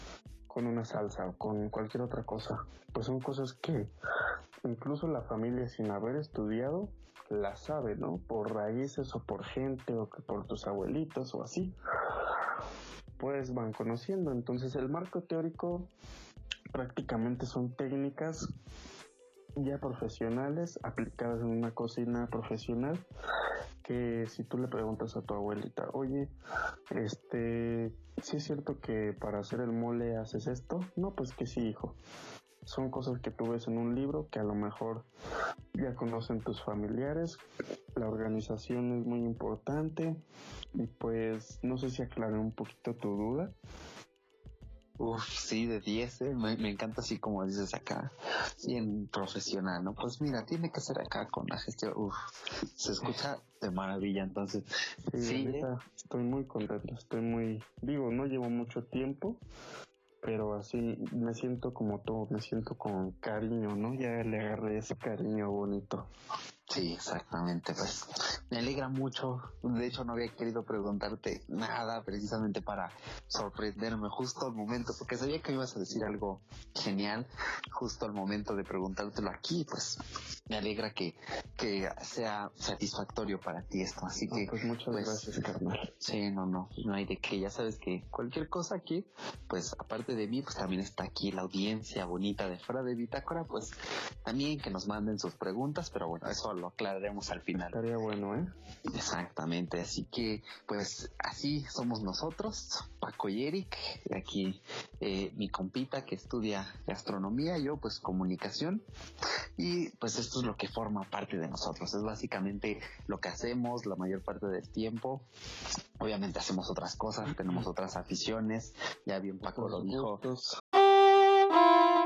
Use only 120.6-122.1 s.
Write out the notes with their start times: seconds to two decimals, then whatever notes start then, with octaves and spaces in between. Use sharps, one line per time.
120.73 G4
121.50 E4 F4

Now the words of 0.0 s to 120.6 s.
Con una salsa o con cualquier otra cosa. Pues son cosas que incluso la familia sin haber estudiado la sabe, ¿no? Por raíces o por gente o por tus abuelitos o así. Pues van conociendo. Entonces el marco teórico prácticamente son técnicas ya profesionales aplicadas en una cocina profesional que si tú le preguntas a tu abuelita, oye, este, ¿sí es cierto que para hacer el mole haces esto? No, pues que sí, hijo. Son cosas que tú ves en un libro que a lo mejor ya conocen tus familiares. La organización es muy importante y pues no sé si aclaré un poquito tu duda. Uf, sí, de 10, ¿eh? me, encanta así como dices acá, bien profesional, ¿no? Pues mira, tiene que ser acá con la gestión, uf, se escucha de maravilla, entonces. Sí, ¿eh? estoy muy contento, estoy muy, digo, no llevo mucho tiempo, pero así me siento como todo, me siento con cariño, ¿no? Ya le agarré ese cariño bonito. Sí, exactamente, pues me alegra mucho. De hecho, no había querido preguntarte nada precisamente para sorprenderme justo al momento, porque sabía que ibas a decir algo genial justo al momento de preguntártelo aquí, pues me alegra que, que sea satisfactorio para ti esto. Así que, pues muchas pues, gracias, carnal. Sí, no, no, no hay de qué. Ya sabes que cualquier cosa aquí, pues aparte de mí, pues también está aquí la audiencia bonita de fuera de Bitácora, pues también que nos manden sus preguntas, pero bueno, eso lo aclararemos al final. Estaría bueno, ¿eh? Exactamente, así que pues así somos nosotros, Paco y Eric, aquí eh, mi compita que estudia gastronomía, yo pues comunicación y pues esto es lo que forma parte de nosotros, es básicamente lo que hacemos la mayor parte del tiempo. Obviamente hacemos otras cosas, tenemos otras aficiones, ya bien Paco lo dijo.